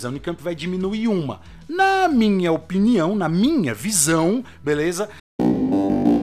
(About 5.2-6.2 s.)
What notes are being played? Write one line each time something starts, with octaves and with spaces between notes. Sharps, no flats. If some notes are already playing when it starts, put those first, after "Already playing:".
B1
G#1
G2
G1
A#1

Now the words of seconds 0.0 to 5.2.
A Unicamp vai diminuir uma. Na minha opinião, na minha visão, beleza?